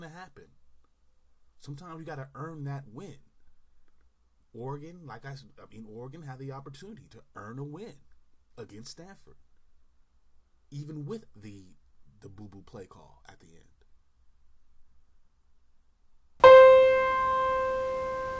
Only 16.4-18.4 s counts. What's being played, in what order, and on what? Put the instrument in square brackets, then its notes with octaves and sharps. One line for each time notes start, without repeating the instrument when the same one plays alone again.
[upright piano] C5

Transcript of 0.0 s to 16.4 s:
to happen. Sometimes you got to earn that win. Oregon, like I, said, I mean, Oregon had the opportunity to earn a win against Stanford, even with the the boo boo play call at the end.